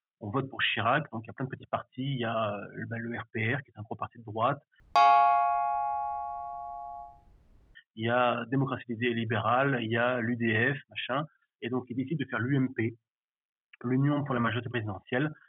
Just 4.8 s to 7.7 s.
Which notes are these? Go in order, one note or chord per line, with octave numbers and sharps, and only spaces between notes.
F5 G#5 C#6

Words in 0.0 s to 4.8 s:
on vote pour Chirac, donc il y a plein de petits partis, il y a euh, bah, le RPR, qui est un gros parti de droite,